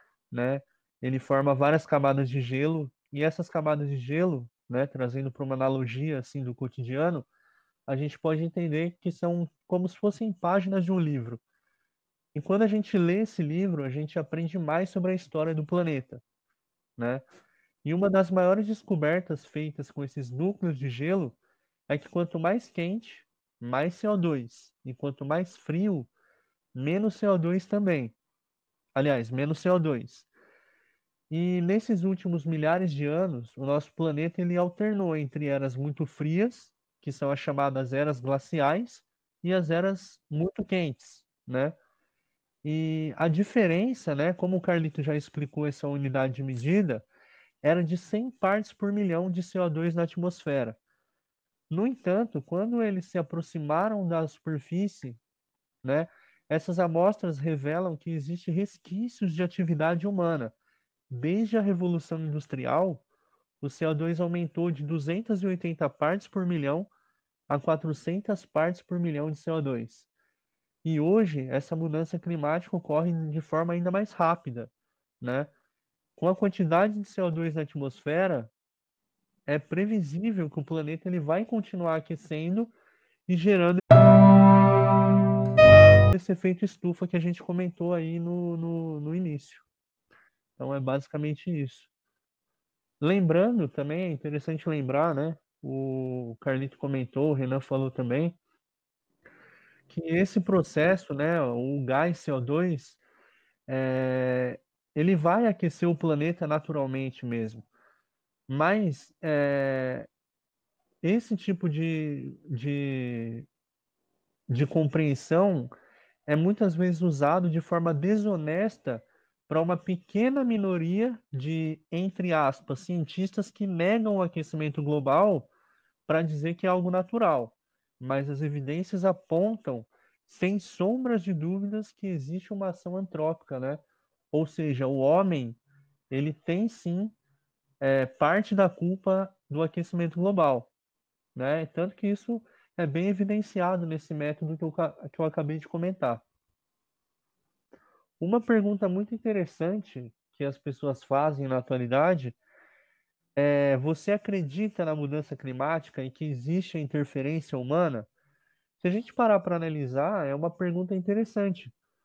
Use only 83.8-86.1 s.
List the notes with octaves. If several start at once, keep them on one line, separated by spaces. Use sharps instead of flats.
B2 G3 E5
G1 D#5